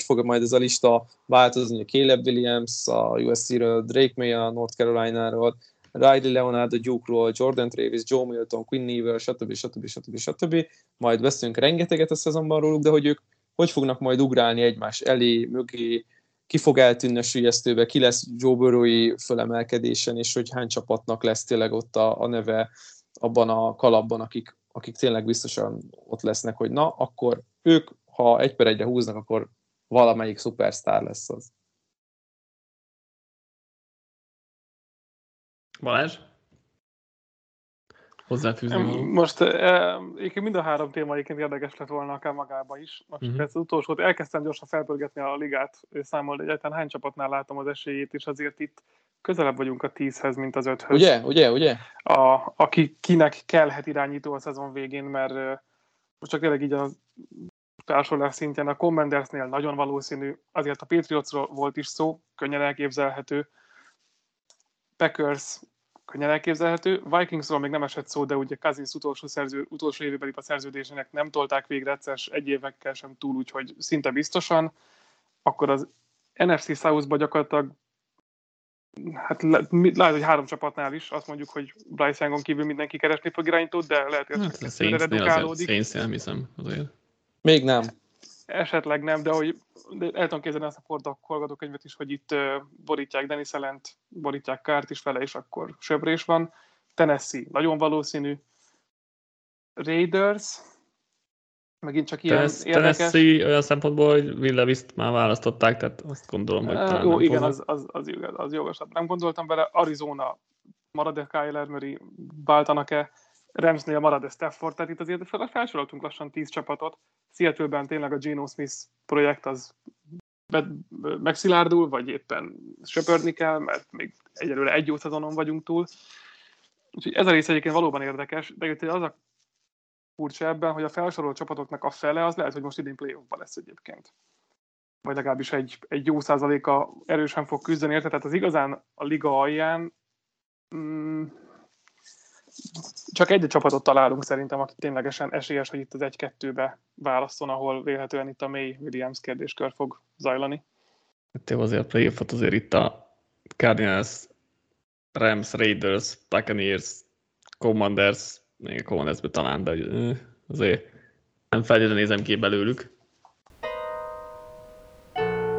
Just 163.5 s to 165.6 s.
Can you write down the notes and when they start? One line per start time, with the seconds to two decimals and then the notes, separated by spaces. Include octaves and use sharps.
163.63 B4 C5 D#5 A#5
165.16 A#1 A4 F#5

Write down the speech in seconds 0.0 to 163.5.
fog majd ez a lista változni, a Caleb Williams, a USC-ről, Drake May a North Carolina-ról, Riley Leonard a Duke-ról, Jordan Travis, Joe Milton, Quinn Nevel, stb. stb. stb. stb. Majd beszélünk rengeteget a szezonban róluk, de hogy ők hogy fognak majd ugrálni egymás elé, mögé, ki fog eltűnni a sülyeztőbe, ki lesz Joe burrow fölemelkedésen, és hogy hány csapatnak lesz tényleg ott a, a neve abban a kalapban, akik, akik tényleg biztosan ott lesznek, hogy na, akkor ők, ha egy per egyre húznak, akkor valamelyik szupersztár lesz az. Balázs? hozzáfűzni. Most eh, egyébként mind a három téma egyébként érdekes lett volna akár magába is. Most uh-huh. az utolsót elkezdtem gyorsan felpörgetni a ligát, számolni egyáltalán hány csapatnál látom az esélyét, és azért itt közelebb vagyunk a tízhez, mint az öthöz. Ugye, ugye, ugye? A, aki kinek kellhet irányító a szezon végén, mert uh, most csak tényleg így a társulás szintjén a Commandersnél nagyon valószínű, azért a Patriotsról volt is szó, könnyen elképzelhető. Packers könnyen elképzelhető. Vikingsról még nem esett szó, de ugye Cousins utolsó, szerző, utolsó évében a szerződésének nem tolták végre egyszer, egy évekkel sem túl, úgyhogy szinte biztosan. Akkor az NFC South-ba gyakorlatilag hát le, lehet, hogy három csapatnál is azt mondjuk, hogy Bryce Youngon kívül mindenki keresni fog irányítót, de lehet, hogy hát, ez csak redukálódik. Saints nem hiszem azért. Még nem. Esetleg nem, de hogy de el tudom képzelni azt a forgatókönyvet is, hogy itt uh, borítják Denis Ellent, borítják Kárt is vele, és akkor söbrés van. Tennessee, nagyon valószínű. Raiders, megint csak ilyen Tennessee, érdekes. Tennessee olyan szempontból, hogy Will már választották, tehát azt gondolom, hogy uh, Jó, igen, az, az, az, az, az jogosabb. Nem gondoltam vele. Arizona, marad-e Kyler Murray, váltanak-e? Ramsnél marad-e Stafford, tehát itt azért felsoroltunk lassan tíz csapatot. Seattle-ben tényleg a Geno Smith projekt az megszilárdul, vagy éppen söpörni kell, mert még egyelőre egy jó szezonon vagyunk túl. Úgyhogy ez a rész egyébként valóban érdekes, de itt az a furcsa ebben, hogy a felsorolt csapatoknak a fele az lehet, hogy most idén playoffban lesz egyébként. Vagy legalábbis egy, egy jó százaléka erősen fog küzdeni érte, tehát az igazán a liga alján mm, csak egy csapatot találunk szerintem, aki ténylegesen esélyes, hogy itt az egy-kettőbe válaszol, ahol vélhetően itt a May Williams kérdéskör fog zajlani. Hát jó, azért a playoffot azért itt a Cardinals, Rams, Raiders, Buccaneers, Commanders, még a commanders talán, de azért nem feltétlenül nézem ki belőlük.